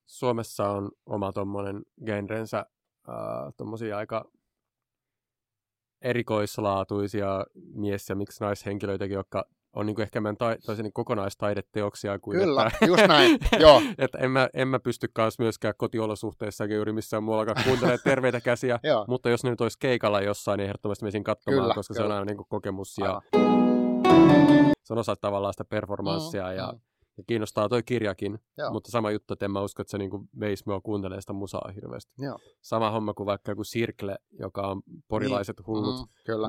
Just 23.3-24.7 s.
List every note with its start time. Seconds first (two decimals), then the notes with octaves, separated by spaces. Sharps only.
23.33 B1 B2 G#3 B3 G#4
24.05 F#4
24.10 F#1 E2 D3 F#3 C#4 E4
24.29 D4
24.48 D4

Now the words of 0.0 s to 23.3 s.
Suomessa on oma tommonen genrensä, äh, tommosia aika erikoislaatuisia mies- ja miksi naishenkilöitäkin, jotka on niinku ehkä meidän ta- niin kokonaistaideteoksia kuin Kyllä, että, just näin. Joo, että en, mä, en mä pysty kanssa myöskään kotiolosuhteissakin juuri missään muuallakaan kuuntelemaan terveitä käsiä, mutta jos ne nyt olisi keikalla jossain, niin ehdottomasti menisin katsomaan, Kyllä, koska se on kyllä. aina niinku kokemus ja Aivan.